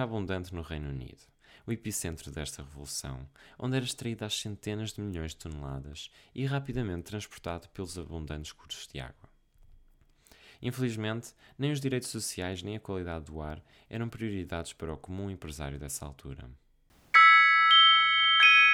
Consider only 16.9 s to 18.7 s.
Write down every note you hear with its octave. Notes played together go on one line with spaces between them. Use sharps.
E6 G#6 B6 C#7
G7
G#6 C#7 D#7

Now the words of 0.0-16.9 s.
abundante no Reino Unido, o epicentro desta revolução, onde era extraído às centenas de milhões de toneladas e rapidamente transportado pelos abundantes cursos de água. Infelizmente, nem os direitos sociais nem a qualidade do ar eram prioridades para o comum empresário dessa altura.